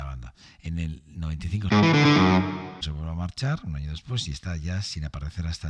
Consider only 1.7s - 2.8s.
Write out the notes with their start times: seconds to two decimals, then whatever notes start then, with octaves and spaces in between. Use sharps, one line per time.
1.72 G#2
1.83 E3
1.94 D3
2.05 D3
2.16 F#2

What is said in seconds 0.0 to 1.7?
banda. En el 95